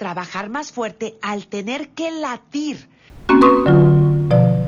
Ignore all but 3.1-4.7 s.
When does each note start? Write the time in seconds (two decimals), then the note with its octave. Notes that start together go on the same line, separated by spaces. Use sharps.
3.29 A#3 C4 C#4 F#4
3.41 B4 C6 C#6 D#6
3.66 D3 F#3 F4
4.31 B2 F3 D5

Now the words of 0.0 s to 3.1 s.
trabajar más fuerte, al tener que latir